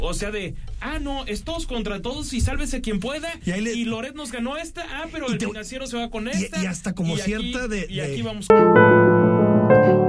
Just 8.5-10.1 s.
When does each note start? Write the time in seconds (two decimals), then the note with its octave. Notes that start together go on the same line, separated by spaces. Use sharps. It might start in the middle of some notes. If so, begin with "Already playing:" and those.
Already playing: G#3 A4
8.59 F3
8.75 A2 B4
8.91 F3
9.07 F3
9.22 A2
9.39 G#3
9.54 A2
9.70 D3 C5
9.87 F#3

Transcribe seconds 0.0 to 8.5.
O sea, de, ah, no, es todos contra todos y sálvese quien pueda. Y le- Loret nos ganó esta, ah, pero Y el te- financiero se va con esta. y hasta como cierta de- Y aquí de- vamos